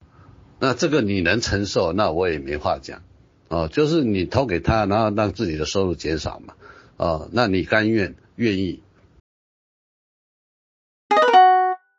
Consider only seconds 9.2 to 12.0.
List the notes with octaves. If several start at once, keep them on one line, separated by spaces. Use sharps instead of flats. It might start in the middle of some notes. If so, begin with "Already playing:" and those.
G#4
D#5
B4
A#4
F#4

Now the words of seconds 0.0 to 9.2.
那这个你能承受，那我也没话讲。哦，就是你投给他，然后让自己的收入减少嘛。哦，那你甘愿愿意，